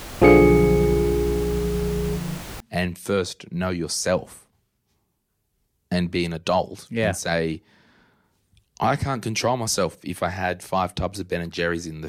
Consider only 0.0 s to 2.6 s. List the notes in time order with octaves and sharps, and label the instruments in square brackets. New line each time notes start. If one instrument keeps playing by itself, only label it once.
[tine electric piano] B1 G#4 C#7 [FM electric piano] D3 F3